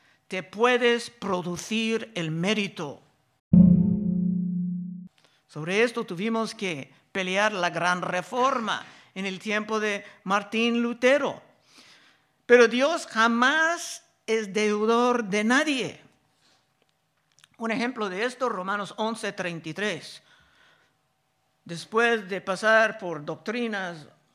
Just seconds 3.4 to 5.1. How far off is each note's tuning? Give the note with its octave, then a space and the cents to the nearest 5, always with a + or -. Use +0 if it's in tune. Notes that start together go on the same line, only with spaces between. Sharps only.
F3 +30 G#3 +0